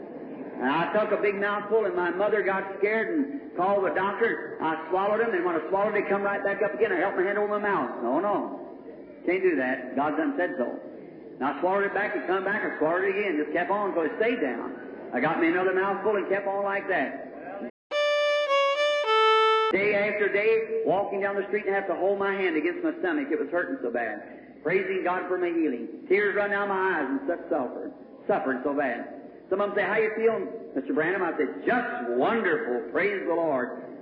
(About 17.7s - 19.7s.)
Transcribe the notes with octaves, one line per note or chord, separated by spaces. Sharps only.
D5
C#5
D5
A4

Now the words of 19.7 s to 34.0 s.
Day after day, walking down the street and have to hold my hand against my stomach. It was hurting so bad. Praising God for my healing. Tears run down my eyes and such suffer. Suffering so bad. Some of them say, how you feeling, Mr. Branham? I said, just wonderful. Praise the Lord.